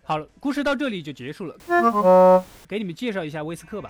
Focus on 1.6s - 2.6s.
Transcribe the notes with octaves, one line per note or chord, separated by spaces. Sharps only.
F4
A#3
G#3
F#3